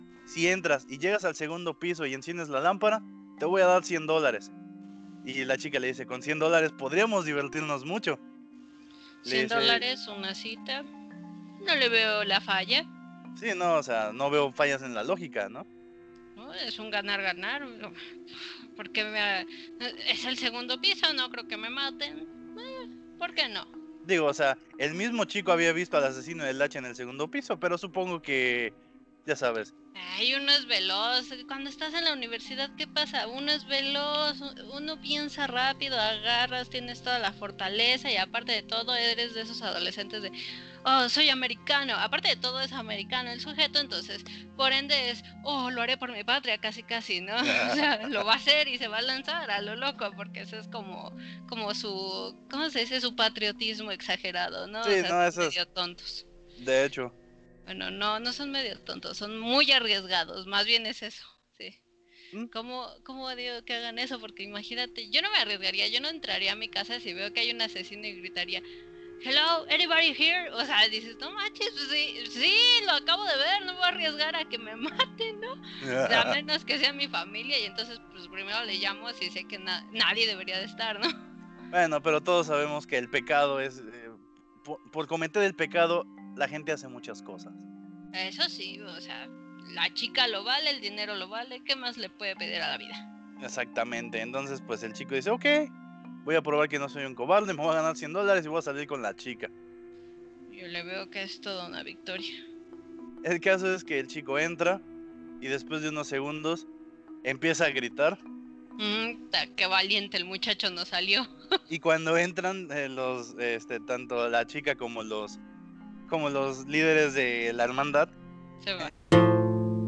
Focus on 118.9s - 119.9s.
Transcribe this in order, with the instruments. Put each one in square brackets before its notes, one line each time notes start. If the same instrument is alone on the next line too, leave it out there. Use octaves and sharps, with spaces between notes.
[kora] A2 F3